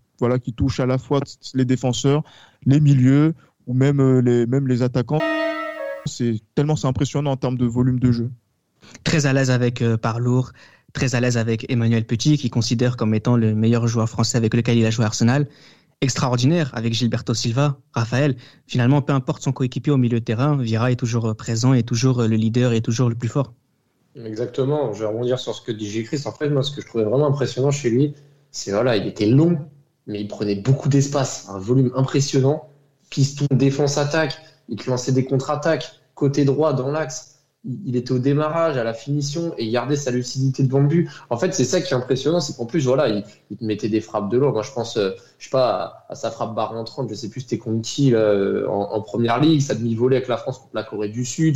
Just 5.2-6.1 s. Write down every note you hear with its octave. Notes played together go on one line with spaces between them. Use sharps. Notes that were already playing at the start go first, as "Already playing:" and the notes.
Already playing: D#4 E5
E5
D#5
C#5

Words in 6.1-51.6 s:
C'est tellement impressionnant en termes de volume de jeu. Très à l'aise avec euh, Parlour, très à l'aise avec Emmanuel Petit, qui considère comme étant le meilleur joueur français avec lequel il a joué à Arsenal. Extraordinaire avec Gilberto Silva, Raphaël. Finalement, peu importe son coéquipier au milieu de terrain, Vira est toujours présent, est toujours le leader et toujours le plus fort. Exactement. Je vais rebondir sur ce que dit Chris. En fait, moi, ce que je trouvais vraiment impressionnant chez lui, c'est voilà, il était long, mais il prenait beaucoup d'espace, un volume impressionnant. Piston défense-attaque, il lançait des contre-attaques, côté droit dans l'axe il était au démarrage, à la finition, et il gardait sa lucidité devant le but. En fait, c'est ça qui est impressionnant, c'est qu'en plus, voilà, il, il, mettait des frappes de l'eau. Moi, je pense, euh, je sais pas, à, sa frappe barre en 30, je sais plus c'était contre qui en, en, première ligue, sa demi-volée avec la France contre la Corée du Sud.